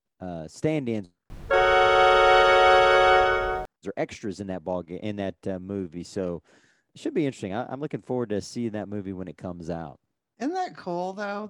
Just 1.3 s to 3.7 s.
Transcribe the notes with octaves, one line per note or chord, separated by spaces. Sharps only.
F#4 A4 A#4 C#5 D#5 F#5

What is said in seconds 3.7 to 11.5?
or extras in that ball game in that uh, movie. So it should be interesting. I, I'm looking forward to seeing that movie when it comes out. Isn't that cool though?